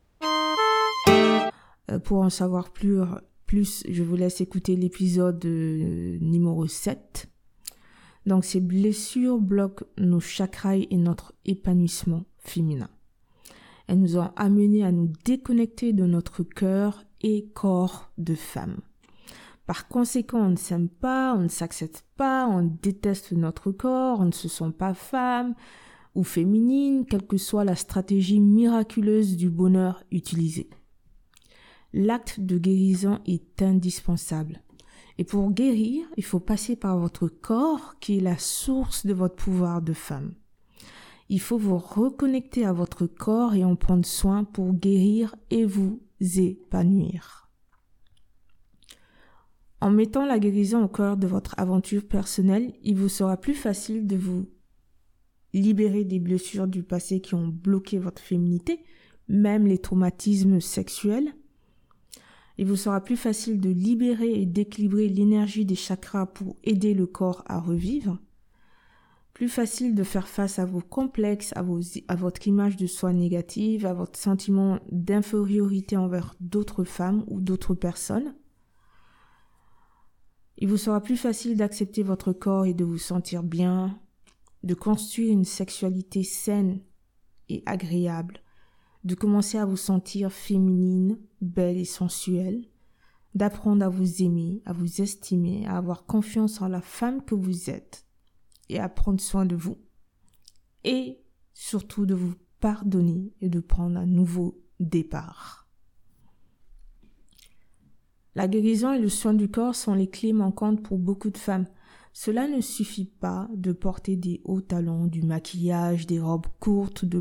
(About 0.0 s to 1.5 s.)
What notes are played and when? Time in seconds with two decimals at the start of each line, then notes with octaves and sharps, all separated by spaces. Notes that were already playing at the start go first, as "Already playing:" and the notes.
0.22 D#4 C6
0.57 A4
1.07 A3 D#4 G4 E5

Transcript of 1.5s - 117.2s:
Euh, pour en savoir plus, plus, je vous laisse écouter l'épisode euh, numéro 7 donc ces blessures bloquent nos chakras et notre épanouissement féminin. Elles nous ont amenés à nous déconnecter de notre cœur et corps de femme. Par conséquent, on ne s'aime pas, on ne s'accepte pas, on déteste notre corps, on ne se sent pas femme ou féminine, quelle que soit la stratégie miraculeuse du bonheur utilisée. L'acte de guérison est indispensable. Et pour guérir, il faut passer par votre corps qui est la source de votre pouvoir de femme. Il faut vous reconnecter à votre corps et en prendre soin pour guérir et vous épanouir. En mettant la guérison au cœur de votre aventure personnelle, il vous sera plus facile de vous libérer des blessures du passé qui ont bloqué votre féminité, même les traumatismes sexuels, il vous sera plus facile de libérer et d'équilibrer l'énergie des chakras pour aider le corps à revivre. Plus facile de faire face à vos complexes, à, votre image de soi négative, à votre sentiment d'infériorité envers d'autres femmes ou d'autres personnes. Il vous sera plus facile d'accepter votre corps et de vous sentir bien, de construire une sexualité saine et agréable, de commencer à vous sentir féminine, belle et sensuelle, d'apprendre à vous aimer, à vous estimer, à avoir confiance en la femme que vous êtes et à prendre soin de vous. Et surtout de vous pardonner et de prendre un nouveau départ. La guérison et le soin du corps sont les clés manquantes pour beaucoup de femmes. Cela ne suffit pas de porter des hauts talons, du maquillage, des robes courtes, de